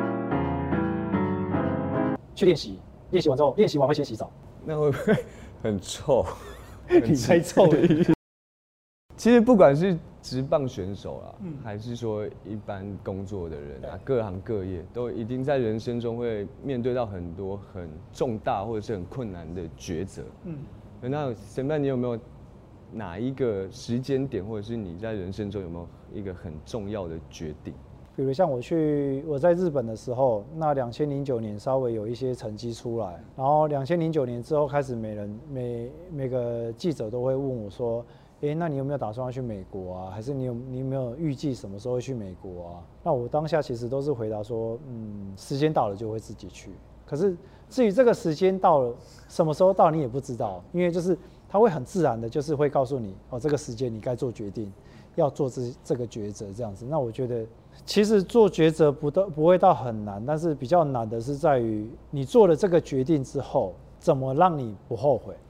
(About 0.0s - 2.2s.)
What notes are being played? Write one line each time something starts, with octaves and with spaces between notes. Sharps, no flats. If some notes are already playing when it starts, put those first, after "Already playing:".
Already playing: A#2 G3 A#3 C#4 E4
E2 C#3 F3
A2 E3 G3
G2 D3 F#3
F#2 C#3 E3 G#3 C4
C3 D#3 G#3 C4 E4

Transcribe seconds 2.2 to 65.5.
去练习，练习完之后，练习完会先洗澡。那会不会很臭？你猜臭了。其实不管是职棒选手啦，嗯还是说一般工作的人啊，各行各业都一定在人生中会面对到很多很重大或者是很困难的抉择。嗯，那沈曼，你有没有哪一个时间点，或者是你在人生中有没有一个很重要的决定？比如像我去我在日本的时候，那两千零九年稍微有一些成绩出来，然后两千零九年之后开始，每人每每个记者都会问我说：“诶，那你有没有打算要去美国啊？还是你有你有没有预计什么时候会去美国啊？”那我当下其实都是回答说：“嗯，时间到了就会自己去。”可是至于这个时间到了什么时候到，你也不知道，因为就是他会很自然的，就是会告诉你哦，这个时间你该做决定，要做这这个抉择这样子。那我觉得。其实做抉择不到不会到很难，但是比较难的是在于你做了这个决定之后，怎么让你不后悔？